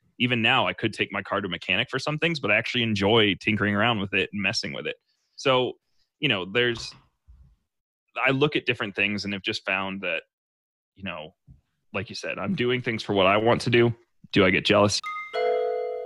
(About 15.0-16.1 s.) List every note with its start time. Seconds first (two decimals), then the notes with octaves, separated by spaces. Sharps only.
15.04 D#6 C7
15.33 A4 B4 E5 F5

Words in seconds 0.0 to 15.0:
Even now i could take my car to a mechanic for some things but i actually enjoy tinkering around with it and messing with it. So you know there's i look at different things and have just found that you know like you said i'm doing things for what i want to do. Do i get jealous?